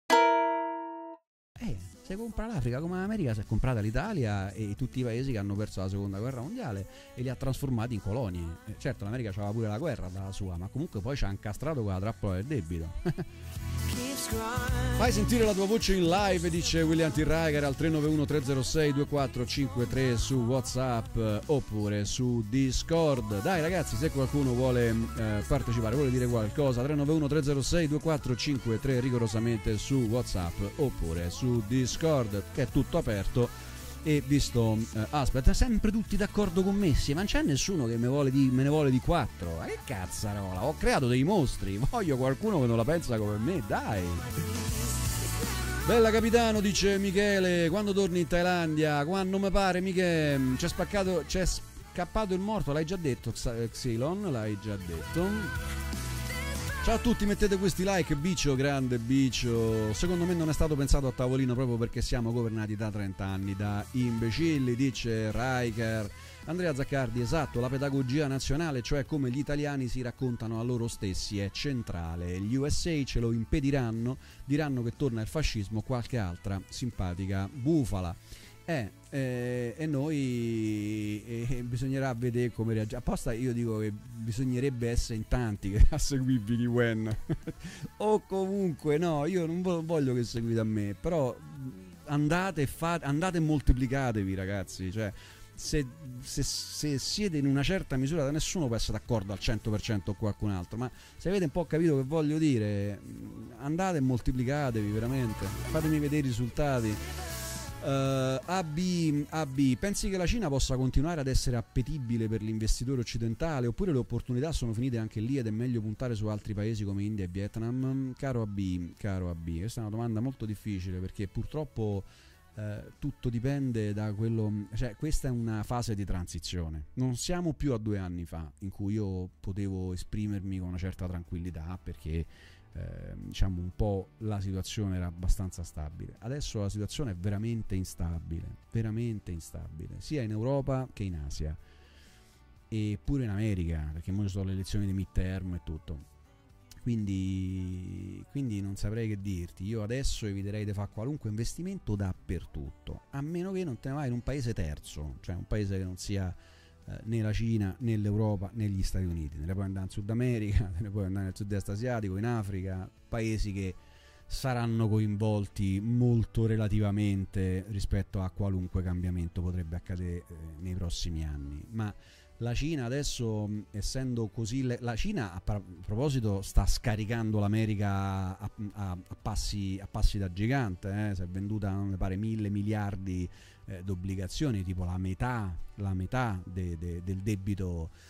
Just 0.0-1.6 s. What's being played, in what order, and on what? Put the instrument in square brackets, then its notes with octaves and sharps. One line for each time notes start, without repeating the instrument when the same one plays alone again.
[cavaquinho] E4 A#4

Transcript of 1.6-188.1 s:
Eh, si compra l'Africa come l'America si è comprata l'Italia e tutti i paesi che hanno perso la seconda guerra mondiale e li ha trasformati in colonie. Eh, certo, l'America aveva pure la guerra dalla sua, ma comunque poi ci ha incastrato con la trappola del debito. Fai sentire la tua voce in live, dice William T. Riker al 391 306 2453 su WhatsApp eh, oppure su Discord. Dai ragazzi, se qualcuno vuole eh, partecipare, vuole dire qualcosa, 391 306 2453 rigorosamente su WhatsApp oppure su Discord, che è tutto aperto. E visto, eh, aspetta, sempre tutti d'accordo con me, sì, ma non c'è nessuno che me, di, me ne vuole di quattro. Ma che cazzarola, ho creato dei mostri, voglio qualcuno che non la pensa come me, dai. Bella capitano, dice Michele, quando torni in Thailandia? Quando mi pare, Michele, c'è spaccato, c'è scappato il morto, l'hai già detto, Xylon, l'hai già detto. Ciao a tutti, mettete questi like, Bicio, grande Bicio. Secondo me non è stato pensato a tavolino proprio perché siamo governati da 30 anni da imbecilli, dice Riker. Andrea Zaccardi, esatto, la pedagogia nazionale, cioè come gli italiani si raccontano a loro stessi, è centrale. Gli USA ce lo impediranno, diranno che torna il fascismo qualche altra simpatica bufala. Eh, eh, e noi eh, bisognerà vedere come reagire. Apposta io dico che bisognerebbe essere in tanti a seguirvi di Wen. o comunque no, io non vo- voglio che seguite a me, però andate e fate, andate moltiplicatevi ragazzi, cioè se, se- se siete in una certa misura da nessuno può essere d'accordo al 100% con qualcun altro, ma se avete un po' capito che voglio dire, andate e moltiplicatevi veramente, fatemi vedere i risultati. Eh, AB, AB, pensi che la Cina possa continuare ad essere appetibile per l'investitore occidentale oppure le opportunità sono finite anche lì ed è meglio puntare su altri paesi come India e Vietnam? Caro AB, caro AB, questa è una domanda molto difficile perché purtroppo eh, tutto dipende da quello, cioè questa è una fase di transizione. Non siamo più a due anni fa in cui io potevo esprimermi con una certa tranquillità perché eh, diciamo un po' la situazione era abbastanza stabile. Adesso la situazione è veramente instabile, veramente instabile, sia in Europa che in Asia e pure in America, perché ora ci sono le elezioni di midterm e tutto. Quindi, quindi non saprei che dirti. Io adesso eviterei di fare qualunque investimento dappertutto, a meno che non te ne vai in un paese terzo, cioè un paese che non sia eh, né la Cina, né l'Europa, né gli Stati Uniti. Te ne puoi andare in Sud America, te ne puoi andare nel sud-est asiatico, in Africa, paesi che saranno coinvolti molto relativamente rispetto a qualunque cambiamento potrebbe accadere eh, nei prossimi anni. Ma la Cina adesso, essendo così... Le- la Cina a, par- a, proposito sta scaricando l'America a, a, a passi, passi, da gigante, eh? si è venduta, non mi pare, mille miliardi eh, di obbligazioni, tipo la metà, la metà de- de- del debito